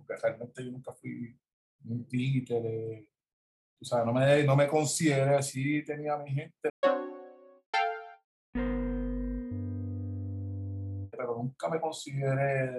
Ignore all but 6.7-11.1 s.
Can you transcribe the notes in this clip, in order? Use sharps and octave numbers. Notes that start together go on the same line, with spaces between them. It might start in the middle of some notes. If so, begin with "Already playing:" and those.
C4 D4 F#4 C#5
A4 F5 G5
G1 B3 A#4 C5
G2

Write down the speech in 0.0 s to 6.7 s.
porque realmente yo nunca fui un títere. O sea, no me, no me consideré, sí tenía mi gente,